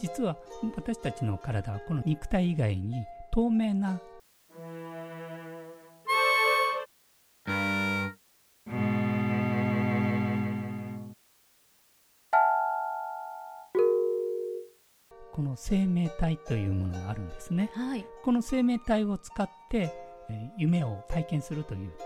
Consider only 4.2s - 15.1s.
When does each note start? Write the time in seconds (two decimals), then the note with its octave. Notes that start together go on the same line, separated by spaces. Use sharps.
4.53 E3
6.09 A4 C5 D5 C#6
7.47 G2 A#4
8.68 G#2 B2
12.33 E5 F#5 G#5 A5 F6
13.75 F#4 G#4 A#4